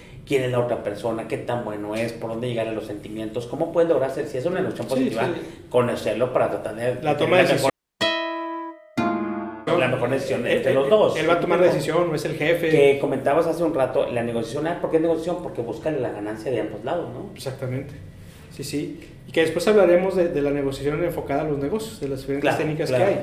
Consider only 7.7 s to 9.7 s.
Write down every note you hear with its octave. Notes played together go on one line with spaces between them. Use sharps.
E4 D#5 E5
D#2 A2 G#3 F4